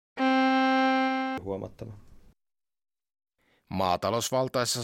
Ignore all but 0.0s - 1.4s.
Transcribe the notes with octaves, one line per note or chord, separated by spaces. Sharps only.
C4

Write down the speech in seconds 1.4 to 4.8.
huomattava. Maatalousvaltaisessa